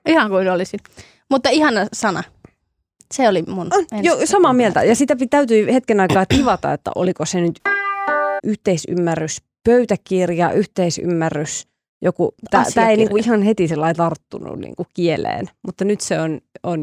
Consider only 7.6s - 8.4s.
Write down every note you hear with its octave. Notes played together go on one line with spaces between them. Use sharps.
G4
D4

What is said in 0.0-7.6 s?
Ihan kuin olisi. Mutta ihana sana. Se oli mun On, jo, samaa mieltä. Ja sitä täytyy hetken aikaa tivata, että oliko se nyt